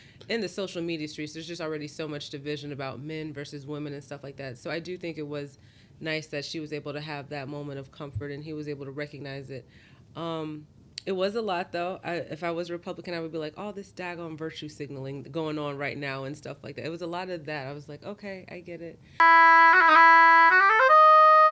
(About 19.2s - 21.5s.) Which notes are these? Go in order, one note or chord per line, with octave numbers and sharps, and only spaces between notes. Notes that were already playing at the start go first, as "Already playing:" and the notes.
Already playing: E4
F#4
E4
D#4
E4
F#4
G4
A4
C5
D#5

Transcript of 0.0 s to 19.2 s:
in the social media streets, there's just already so much division about men versus women and stuff like that. So I do think it was nice that she was able to have that moment of comfort and he was able to recognize it. Um, it was a lot though. I, if I was a Republican, I would be like, "Oh, this daggone virtue signaling going on right now and stuff like that." It was a lot of that. I was like, "Okay, I get it,"